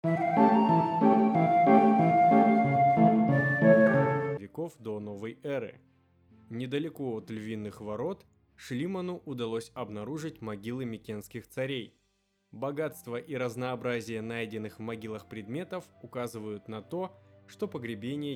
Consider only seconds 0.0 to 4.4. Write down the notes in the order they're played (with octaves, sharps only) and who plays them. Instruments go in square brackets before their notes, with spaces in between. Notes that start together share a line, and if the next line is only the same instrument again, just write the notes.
[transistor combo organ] E3 [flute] E5
[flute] G5
F5
G5
[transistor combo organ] A3 C#4 G4 [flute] A5
[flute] A#5
[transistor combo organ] E3 [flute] A5
[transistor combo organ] A3 C#4 G4 [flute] G5
[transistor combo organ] E3 [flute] F5
[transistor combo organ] A3 C#4 G4 [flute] G5
[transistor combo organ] E3 [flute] F5
[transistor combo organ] A3 C#4 G4
C#3
E3 A3
[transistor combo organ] C#3 [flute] D5
[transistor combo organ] E3 A3 [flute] C#5
[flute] G4
[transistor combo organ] C#3 [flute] A4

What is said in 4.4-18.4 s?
веков до новой эры. Недалеко от Львиных ворот Шлиману удалось обнаружить могилы микенских царей. Богатство и разнообразие найденных в могилах предметов указывают на то, что погребения